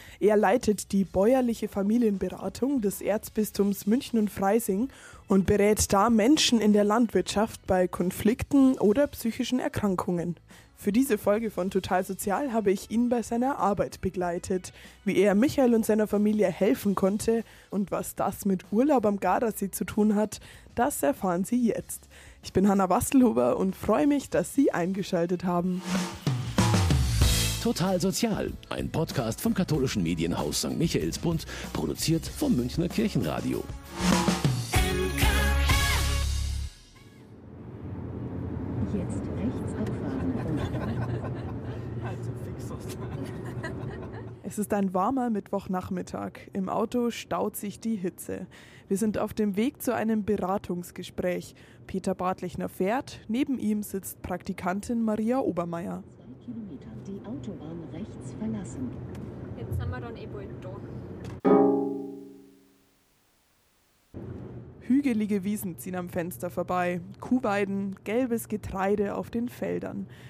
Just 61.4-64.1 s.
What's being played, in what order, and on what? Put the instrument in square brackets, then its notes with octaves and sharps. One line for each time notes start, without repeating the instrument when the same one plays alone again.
[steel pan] G3 C#4 E4 G4 G#4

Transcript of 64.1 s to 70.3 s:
Hügelige Wiesen ziehen am Fenster vorbei, Kuhweiden, gelbes Getreide auf den Feldern.